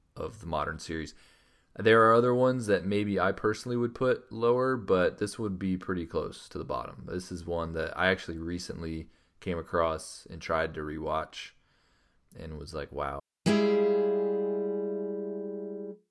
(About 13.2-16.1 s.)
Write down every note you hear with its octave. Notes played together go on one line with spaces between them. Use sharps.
G3 G#3 E4 G#4 E5 F5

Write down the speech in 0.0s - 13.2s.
of the modern series. There are other ones that maybe I personally would put lower, but this would be pretty close to the bottom. This is one that I actually recently came across and tried to rewatch and was like, wow.